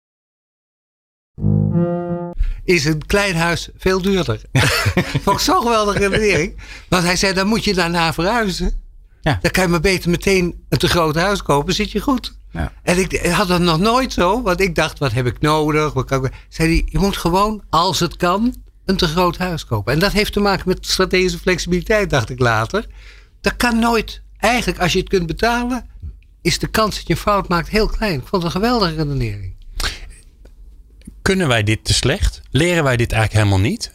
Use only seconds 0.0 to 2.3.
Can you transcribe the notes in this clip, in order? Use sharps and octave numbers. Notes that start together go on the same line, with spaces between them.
G#1
F3